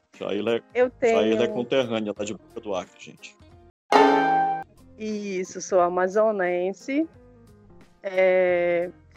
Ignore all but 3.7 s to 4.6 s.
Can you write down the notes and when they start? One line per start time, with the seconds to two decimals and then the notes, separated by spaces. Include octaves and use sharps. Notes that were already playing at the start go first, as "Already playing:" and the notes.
3.92 E3 G#3 C#4 A4 G5